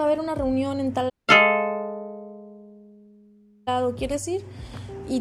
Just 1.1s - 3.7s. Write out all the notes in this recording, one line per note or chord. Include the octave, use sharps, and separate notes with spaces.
G#3 A4 F5